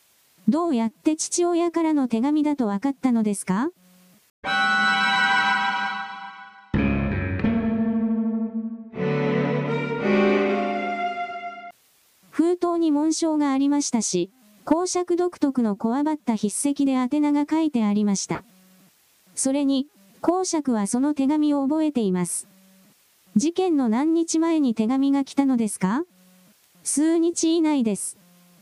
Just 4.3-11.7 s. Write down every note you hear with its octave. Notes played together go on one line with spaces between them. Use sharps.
G5 B5 C#6 E6 F#6
C#2 G#2 C#3
F#2
A3 A#3
D3 F#3 A3 B3
A#4
G#3 C4 D4 F#4 G4
F5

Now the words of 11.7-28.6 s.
封筒に紋章がありましたし、公爵独特のこわばった筆跡で宛名が書いてありました。それに、公爵はその手紙を覚えています。事件の何日前に手紙が来たのですか？数日以内です。